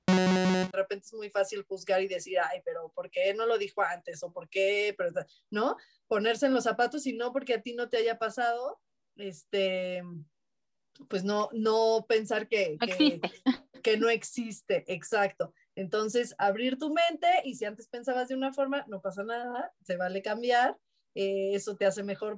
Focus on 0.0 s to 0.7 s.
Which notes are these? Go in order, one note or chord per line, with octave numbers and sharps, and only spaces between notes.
F#3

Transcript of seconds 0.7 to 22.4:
repente es muy fácil juzgar y decir, ay, pero ¿por qué no lo dijo antes? O ¿por qué? Pero, ¿no? Ponerse en los zapatos y no porque a ti no te haya pasado, este, pues no, no pensar que, que, que no existe, exacto. Entonces, abrir tu mente y si antes pensabas de una forma, no pasa nada, se vale cambiar, eh, eso te hace mejor